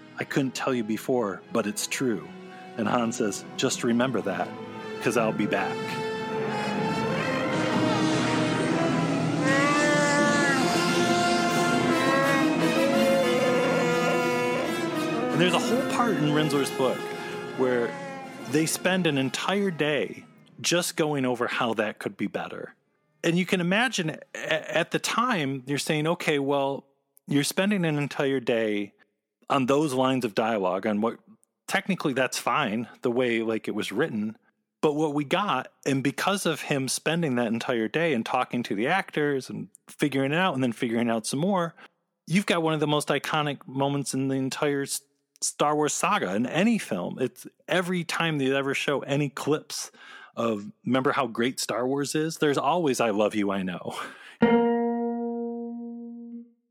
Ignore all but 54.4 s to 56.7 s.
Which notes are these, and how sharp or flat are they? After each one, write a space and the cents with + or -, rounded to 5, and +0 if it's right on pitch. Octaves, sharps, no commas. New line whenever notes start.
A#3 +15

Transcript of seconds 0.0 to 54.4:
I couldn't tell you before, but it's true. And Han says, Just remember that, because I'll be back. And there's a whole part in Rinzler's book where they spend an entire day just going over how that could be better. And you can imagine at the time, you're saying, okay, well, you're spending an entire day on those lines of dialogue, on what technically that's fine the way like it was written but what we got and because of him spending that entire day and talking to the actors and figuring it out and then figuring out some more you've got one of the most iconic moments in the entire Star Wars saga in any film it's every time they ever show any clips of remember how great Star Wars is there's always I love you I know you